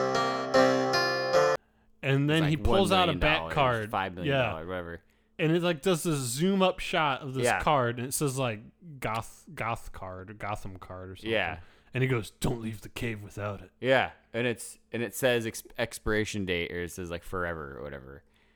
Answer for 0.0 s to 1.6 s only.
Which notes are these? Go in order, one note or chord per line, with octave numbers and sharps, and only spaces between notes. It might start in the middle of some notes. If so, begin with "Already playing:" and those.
Already playing: C2 C3 G3
A#3
C2 C3 G3 C4
F4
D3 F3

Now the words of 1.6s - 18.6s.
And then It's he pulls out a bat card, five million yeah, dollars, whatever. and it like does this zoom up shot of this Yeah. card, and it says like Goth Goth card or Gotham card or something. Yeah. and he goes, "Don't leave the cave without it." Yeah, and it's and it says ex- expiration date or it says like forever or whatever,